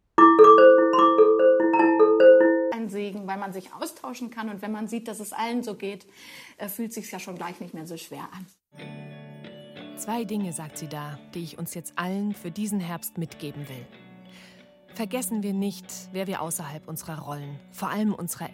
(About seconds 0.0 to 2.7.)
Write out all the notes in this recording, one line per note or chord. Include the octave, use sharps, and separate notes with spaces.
E4 D6
A4
D6
C5
E4
C6
E4 D6
A4
C5
E4
A#5
E4 A5
A4
C5
E4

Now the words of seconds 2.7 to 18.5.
ein Segen, weil man sich austauschen kann. Und wenn man sieht, dass es allen so geht, äh, fühlt sich ja schon gleich nicht mehr so schwer an. Zwei Dinge sagt sie da, die ich uns jetzt allen für diesen Herbst mitgeben will. Vergessen wir nicht, wer wir außerhalb unserer Rollen, vor allem unserer